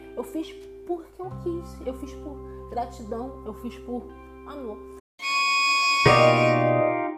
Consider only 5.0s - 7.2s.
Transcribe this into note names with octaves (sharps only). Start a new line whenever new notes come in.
C#6 D#7
B2 A#3 D#4 F4 G4 D5 D#5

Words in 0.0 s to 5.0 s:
Eu fiz porque eu quis, eu fiz por gratidão, eu fiz por amor.